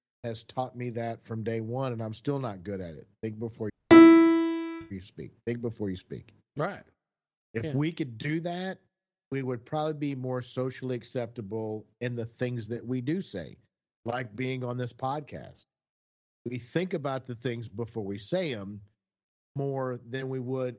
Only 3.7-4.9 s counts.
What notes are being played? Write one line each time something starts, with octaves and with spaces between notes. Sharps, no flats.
E4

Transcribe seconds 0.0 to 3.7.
has taught me that from day one, and I'm still not good at it. Think before